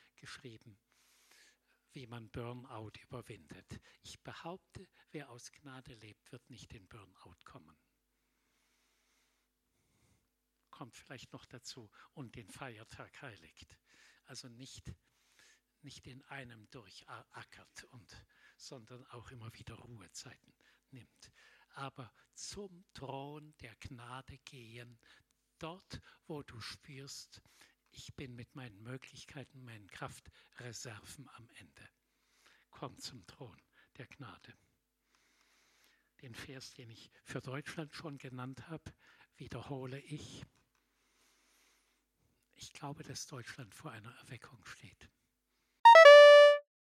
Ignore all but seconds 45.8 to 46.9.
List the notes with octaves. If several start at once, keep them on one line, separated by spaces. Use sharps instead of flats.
A#5
E5
D5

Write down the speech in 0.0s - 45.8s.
geschrieben, wie man Burnout überwindet. Ich behaupte, wer aus Gnade lebt, wird nicht in Burnout kommen. Kommt vielleicht noch dazu und den Feiertag heiligt. Also nicht, nicht in einem durchackert, und, sondern auch immer wieder Ruhezeiten nimmt. Aber zum Thron der Gnade gehen, dort, wo du spürst, ich bin mit meinen Möglichkeiten, meinen Kraftreserven am Ende. Komm zum Thron der Gnade. Den Vers, den ich für Deutschland schon genannt habe, wiederhole ich. Ich glaube, dass Deutschland vor einer Erweckung steht.